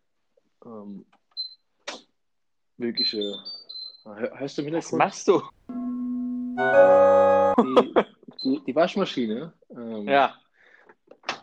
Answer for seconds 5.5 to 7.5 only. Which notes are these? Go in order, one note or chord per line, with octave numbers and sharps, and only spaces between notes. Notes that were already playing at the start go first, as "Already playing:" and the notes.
B3
C3 F#5
G2 C#5 G#5 D#6